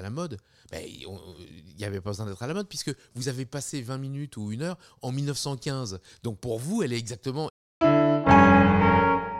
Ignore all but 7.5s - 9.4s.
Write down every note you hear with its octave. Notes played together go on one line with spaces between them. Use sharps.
D3 E4
F1 G2 C#4 G#5
C#4 A#4